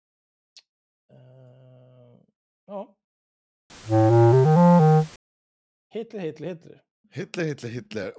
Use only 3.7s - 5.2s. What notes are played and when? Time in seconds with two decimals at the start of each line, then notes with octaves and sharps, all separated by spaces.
3.86 A2
4.10 A#2
4.33 C3
4.45 D#3
4.56 F3
4.80 D#3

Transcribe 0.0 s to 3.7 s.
Eh, ja.